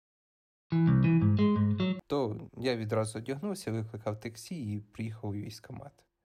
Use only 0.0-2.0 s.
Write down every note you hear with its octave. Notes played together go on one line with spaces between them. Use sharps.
E3
C2
E3
G#2
G#3
G#2
F#3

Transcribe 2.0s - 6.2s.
То я відразу одягнувся, викликав таксі і приїхав у військкомат.